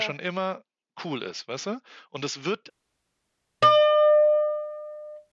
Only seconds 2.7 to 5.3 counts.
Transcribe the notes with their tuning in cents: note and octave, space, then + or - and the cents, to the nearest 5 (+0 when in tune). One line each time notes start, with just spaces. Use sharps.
D5 +45